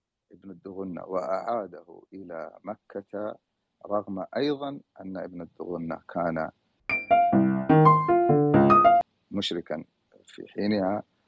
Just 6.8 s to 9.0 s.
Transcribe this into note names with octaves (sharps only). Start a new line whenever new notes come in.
D7
F5
C2
D#3
C6
F4
D3
C#2
D#6
F5